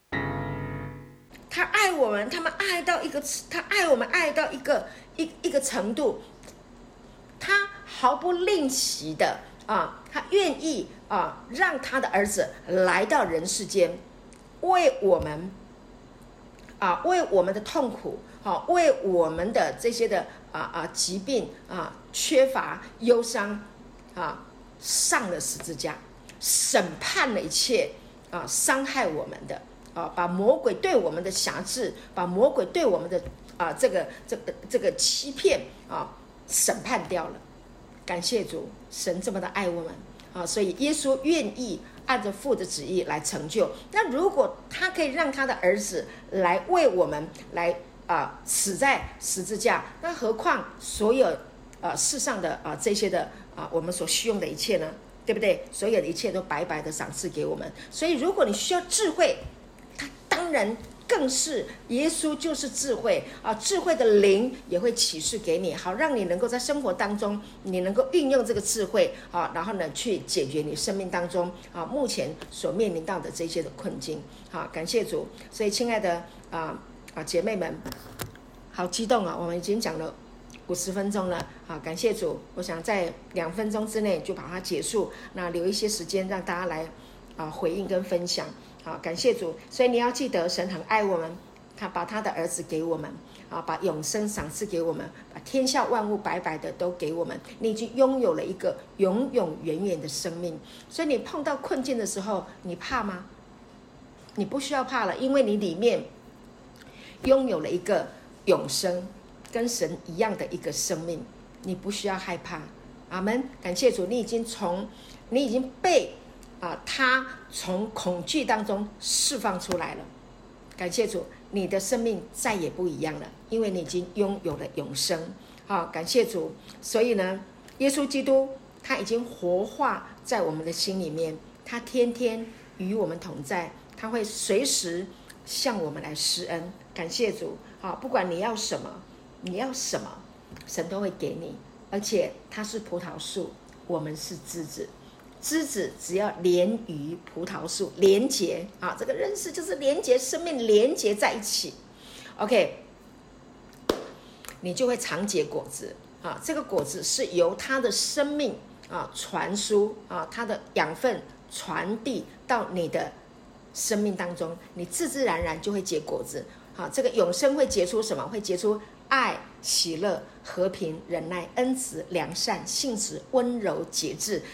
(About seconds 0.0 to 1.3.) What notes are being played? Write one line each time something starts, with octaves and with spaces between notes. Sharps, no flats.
G1 C#3 A#6 B6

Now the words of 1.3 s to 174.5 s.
他爱我们，他们爱到一个，他爱我们爱到一个一一个程度，他毫不吝惜的啊，他愿意啊，让他的儿子来到人世间，为我们啊，为我们的痛苦，好、为我们的这些的啊啊疾病啊缺乏忧伤啊，上了十字架，审判了一切啊伤害我们的。啊，把魔鬼对我们的辖制，把魔鬼对我们的啊这个这个这个欺骗啊审判掉了。感谢主，神这么的爱我们啊，所以耶稣愿意按着父的旨意来成就。那如果他可以让他的儿子来为我们来啊死在十字架，那何况所有啊世上的啊这些的啊我们所需用的一切呢？对不对？所有的一切都白白的赏赐给我们。所以如果你需要智慧，它当然，更是耶稣就是智慧啊！智慧的灵也会启示给你，好让你能够在生活当中，你能够运用这个智慧啊，然后呢，去解决你生命当中啊目前所面临到的这些的困境。好，感谢主。所以，亲爱的啊啊姐妹们，好激动啊！我们已经讲了五十分钟了，好，感谢主。我想在两分钟之内就把它结束，那留一些时间让大家来啊回应跟分享。好，感谢主。所以你要记得，神很爱我们，他把他的儿子给我们，啊，把永生赏赐给我们，把天下万物白白的都给我们。你已经拥有了一个永永远远的生命。所以你碰到困境的时候，你怕吗？你不需要怕了，因为你里面拥有了一个永生，跟神一样的一个生命，你不需要害怕。阿门。感谢主，你已经从，你已经被。啊，他从恐惧当中释放出来了，感谢主，你的生命再也不一样了，因为你已经拥有了永生。好，感谢主，所以呢，耶稣基督他已经活化在我们的心里面，他天天与我们同在，他会随时向我们来施恩。感谢主，好，不管你要什么，你要什么，神都会给你，而且他是葡萄树，我们是枝子。枝子只要连于葡萄树，连结啊，这个认识就是连结，生命连结在一起。OK，你就会常结果子啊。这个果子是由它的生命啊传输啊，它的养分传递到你的生命当中，你自自然然就会结果子。好，这个永生会结出什么？会结出爱、喜乐、和平、忍耐、恩慈、良善、信实、温柔、节制。